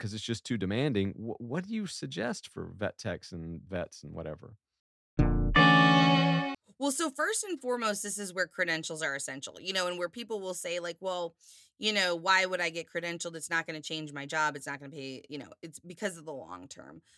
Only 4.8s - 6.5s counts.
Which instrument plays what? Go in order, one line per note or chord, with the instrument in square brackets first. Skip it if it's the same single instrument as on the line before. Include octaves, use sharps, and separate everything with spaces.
[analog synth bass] D#1 [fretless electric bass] F2 A#2 D3
[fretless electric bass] D3 A3 [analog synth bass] E3 [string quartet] C#4 F#4 [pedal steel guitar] D5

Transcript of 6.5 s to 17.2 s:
Well, so first and foremost, this is where credentials are essential, you know, and where people will say, like, well, you know, why would I get credentialed? It's not going to change my job. It's not going to pay, you know, it's because of the long term.